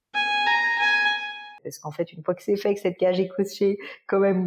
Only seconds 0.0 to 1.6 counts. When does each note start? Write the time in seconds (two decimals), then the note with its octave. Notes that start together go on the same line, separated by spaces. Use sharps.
0.15 G#5
0.47 A#5
0.79 G#5